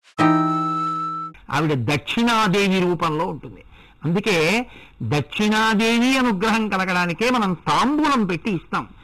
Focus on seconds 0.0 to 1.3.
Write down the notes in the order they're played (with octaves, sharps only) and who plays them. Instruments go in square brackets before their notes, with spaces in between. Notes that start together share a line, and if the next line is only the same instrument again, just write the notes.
[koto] E3 D#4 G4 [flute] E6